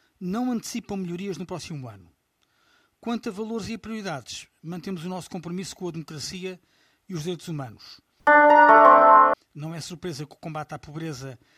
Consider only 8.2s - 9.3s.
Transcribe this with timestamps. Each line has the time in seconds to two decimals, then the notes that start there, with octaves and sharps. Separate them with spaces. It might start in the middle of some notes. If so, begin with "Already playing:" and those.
8.27 D4
8.50 A#5
8.69 A3
8.85 C4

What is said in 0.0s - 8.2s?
não antecipam melhorias no próximo ano. Quanto a valores e a prioridades, mantemos o nosso compromisso com a democracia e os direitos humanos.